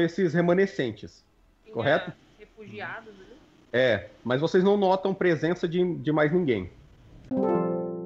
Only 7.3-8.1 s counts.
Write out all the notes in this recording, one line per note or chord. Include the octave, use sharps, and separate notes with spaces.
C4
G3
A4
F4
F3